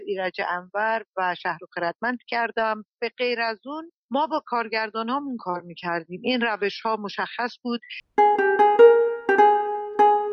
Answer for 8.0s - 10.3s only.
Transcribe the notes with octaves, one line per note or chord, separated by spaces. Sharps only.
G#4
G4
G#4
A#4
G4
G#4
G#4